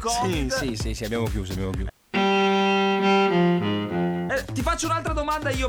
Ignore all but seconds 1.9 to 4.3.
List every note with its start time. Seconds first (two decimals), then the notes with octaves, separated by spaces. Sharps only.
2.13 G3
3.02 G3
3.31 F3
3.61 G#2
3.90 F2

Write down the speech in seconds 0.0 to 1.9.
Sì, Covid? sì, sì, sì, abbiamo chiuso, abbiamo chiuso.